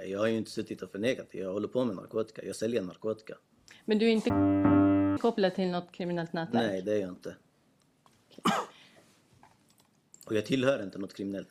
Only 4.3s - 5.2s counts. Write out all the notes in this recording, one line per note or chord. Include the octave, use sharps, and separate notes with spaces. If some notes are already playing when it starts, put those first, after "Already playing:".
Already playing: G2
G2